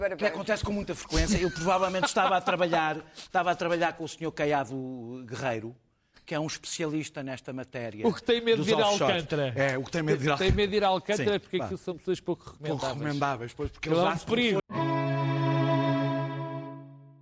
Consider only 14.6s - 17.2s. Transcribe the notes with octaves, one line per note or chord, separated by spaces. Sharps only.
C#3 E4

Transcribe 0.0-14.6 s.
que acontece com muita frequência. Eu provavelmente estava a trabalhar, estava a trabalhar com o senhor Caiado Guerreiro, que é um especialista nesta matéria. O que tem medo de ir a Alcântara. É, o que tem medo de ir a Alcântara. Tem medo de ir a Alcântara Sim, porque aquilo são pessoas pouco recomendáveis. Pouco recomendáveis, pois, porque eles é um perigo.